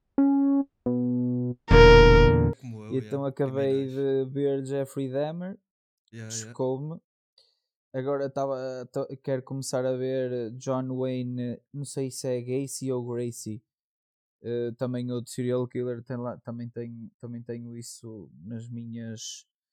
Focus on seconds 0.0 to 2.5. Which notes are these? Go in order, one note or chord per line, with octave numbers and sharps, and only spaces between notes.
C#4
B2
E1 E2 A#2 D3 A#4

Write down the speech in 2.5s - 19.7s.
como eu. Então yeah. acabei de ver Jeffrey Dahmer, Yeah, yeah. chocou-me. Agora estava, to- quero começar a ver John Wayne, não sei se é Gacy ou Gracie. Eh, também outro serial killer, tem lá, também, tenho, também tenho isso nas minhas,